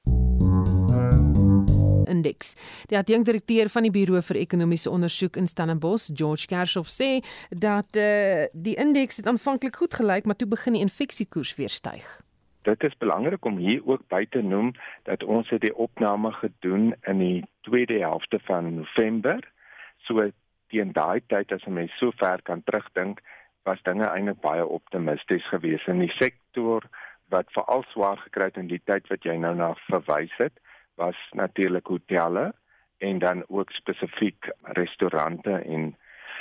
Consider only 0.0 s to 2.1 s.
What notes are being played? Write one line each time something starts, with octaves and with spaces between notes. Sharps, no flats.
B1
F#2
F#2
B2
D2
G2
G1